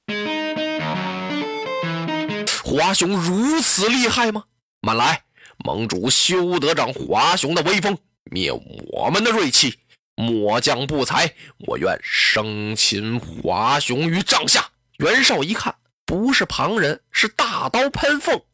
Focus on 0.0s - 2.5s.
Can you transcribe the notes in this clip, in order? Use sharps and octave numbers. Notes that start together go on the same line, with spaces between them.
G#3
D#4
D#4
D#2
F#2
D4
A4
C5
E3
D#4
G#3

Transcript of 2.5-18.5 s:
华雄如此厉害吗？慢来，盟主休得长华雄的威风，灭我们的锐气。末将不才，我愿生擒华雄于帐下。袁绍一看，不是旁人，是大刀潘凤。